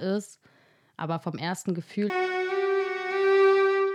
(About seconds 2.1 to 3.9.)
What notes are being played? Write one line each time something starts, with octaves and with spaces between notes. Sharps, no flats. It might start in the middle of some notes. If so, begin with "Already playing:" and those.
Already playing: F#4
G4
F#4
G4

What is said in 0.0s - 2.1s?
ist. Aber vom ersten Gefühl